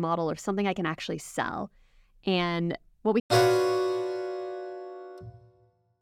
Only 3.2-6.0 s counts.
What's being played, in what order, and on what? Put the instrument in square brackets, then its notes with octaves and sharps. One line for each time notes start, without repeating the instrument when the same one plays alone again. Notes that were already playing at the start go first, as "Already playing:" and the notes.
[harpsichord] D4 F4 F#4 B4 C#5 F5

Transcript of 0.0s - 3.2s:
model or something I can actually sell? And what we